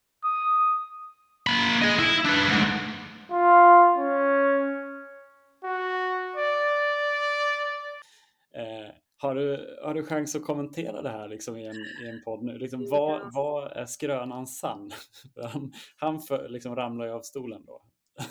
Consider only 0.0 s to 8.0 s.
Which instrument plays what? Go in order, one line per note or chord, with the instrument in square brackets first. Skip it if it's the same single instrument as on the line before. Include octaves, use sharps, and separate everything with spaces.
[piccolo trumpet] D#6
[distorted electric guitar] A#3 B5
G#4 D#5
E4
D4 B4
D2 G#2
[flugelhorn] F4
C#4
[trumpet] F#4
D5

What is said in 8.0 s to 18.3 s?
Eh, har, du, har du chans att kommentera det här liksom i, en, i en podd nu? Liksom, vad, vad är skrönan sann? han han för, liksom ramlar ju av stolen då.